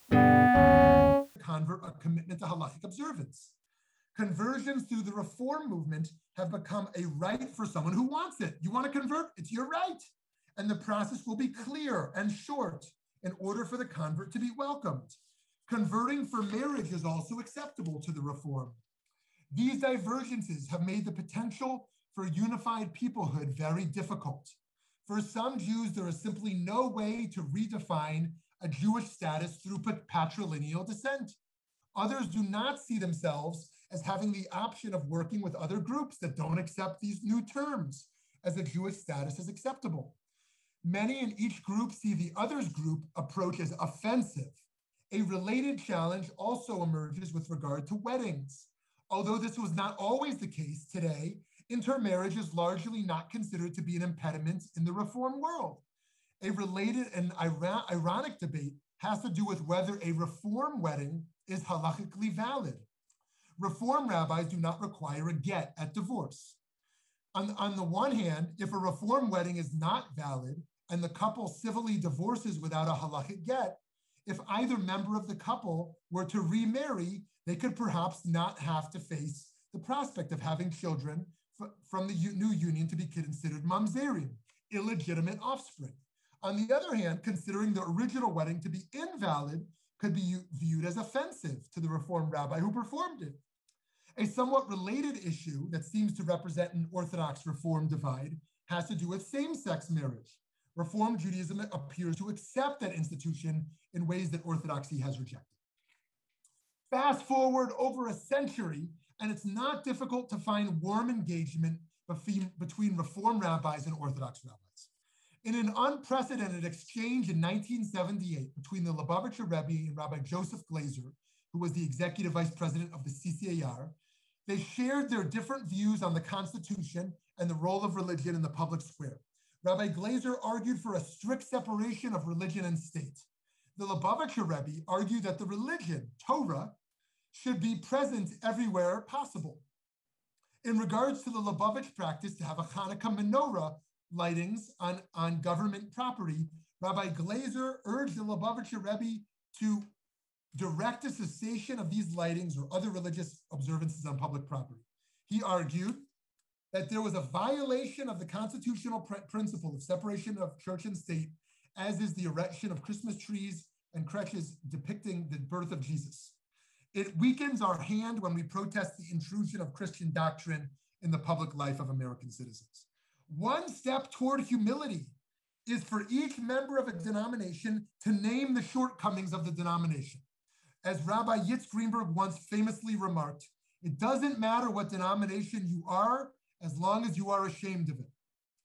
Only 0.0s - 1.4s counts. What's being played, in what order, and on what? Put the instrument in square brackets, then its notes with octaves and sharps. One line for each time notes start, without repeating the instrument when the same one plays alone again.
[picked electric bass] G2 B2 D3 [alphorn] G3 [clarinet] B3
[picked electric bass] G1 D#2 [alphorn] C#4